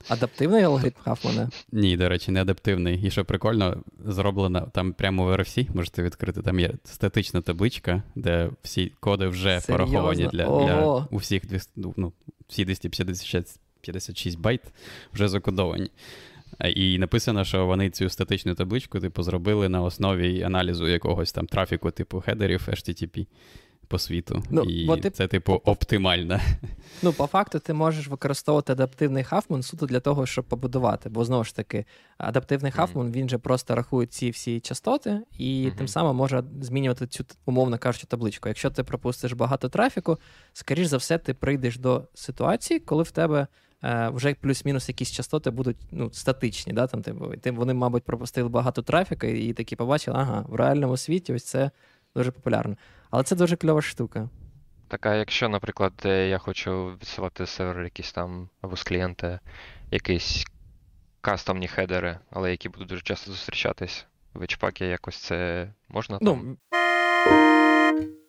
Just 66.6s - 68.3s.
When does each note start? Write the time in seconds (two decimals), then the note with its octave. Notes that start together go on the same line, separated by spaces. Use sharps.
66.73 F4 D#5 C6
67.26 D#4 A#4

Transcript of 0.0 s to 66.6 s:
Адаптивний алгоритм Хафмана? Ні, до речі, не адаптивний. І що прикольно, зроблено там прямо в RFC, можете відкрити, там є статична табличка, де всі коди вже Серйозно? пораховані для для усіх ну, всі 256 байт вже закодовані. І написано, що вони цю статичну табличку, типу, зробили на основі аналізу якогось там трафіку, типу хедерів HTTP по світу. Ну, І бо ти... це, типу, оптимально. Ну, по факту, ти можеш використовувати адаптивний хафман суто для того, щоб побудувати. Бо знову ж таки, адаптивний хафман, він же просто рахує ці всі частоти, і mm-hmm. тим самим може змінювати цю, умовно кажучи, табличку. Якщо ти пропустиш багато трафіку, скоріш за все, ти прийдеш до ситуації, коли в тебе. Е, вже плюс-мінус якісь частоти будуть ну, статичні. Да, там, типу, Вони, мабуть, пропустили багато трафіку і такі побачили, ага, в реальному світі ось це дуже популярно. Але це дуже кльова штука. Так, а якщо, наприклад, е, я хочу відсилати сервер якісь там або з клієнта якісь кастомні хедери, але які будуть дуже часто зустрічатись, в H-пакі якось це можна ну, там?